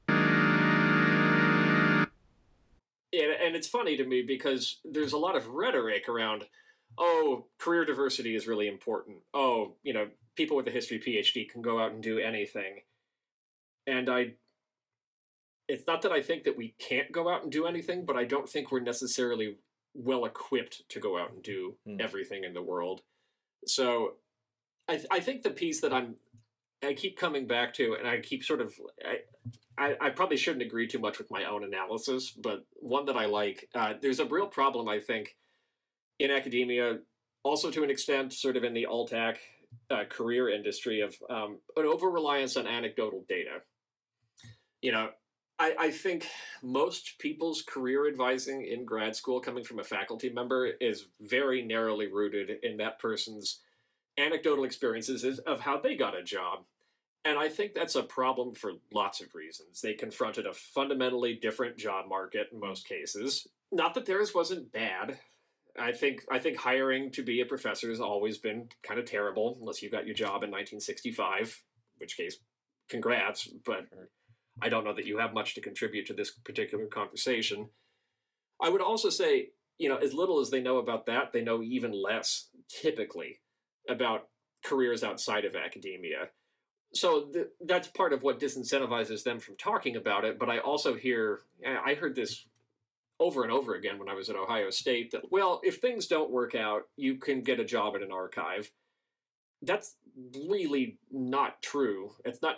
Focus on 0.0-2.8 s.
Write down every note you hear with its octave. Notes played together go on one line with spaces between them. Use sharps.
D#3 F#3 G#3 A#3 D4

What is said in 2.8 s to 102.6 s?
And, and it's funny to me because there's a lot of rhetoric around, oh, career diversity is really important. Oh, you know, people with a history PhD can go out and do anything. And I it's not that I think that we can't go out and do anything, but I don't think we're necessarily well equipped to go out and do Hmm. everything in the world. So I, th- I think the piece that I'm I keep coming back to, and I keep sort of I, I, I probably shouldn't agree too much with my own analysis, but one that I like. Uh, there's a real problem I think in academia, also to an extent, sort of in the AltAc uh, career industry of um, an over reliance on anecdotal data. You know, I, I think most people's career advising in grad school coming from a faculty member is very narrowly rooted in that person's anecdotal experiences of how they got a job. And I think that's a problem for lots of reasons. They confronted a fundamentally different job market in most cases. Not that theirs wasn't bad. I think I think hiring to be a professor has always been kind of terrible, unless you got your job in 1965, in which case, congrats. But. I don't know that you have much to contribute to this particular conversation. I would also say, you know, as little as they know about that, they know even less typically about careers outside of academia. So th- that's part of what disincentivizes them from talking about it. But I also hear, I heard this over and over again when I was at Ohio State that, well, if things don't work out, you can get a job at an archive. That's really not true. It's not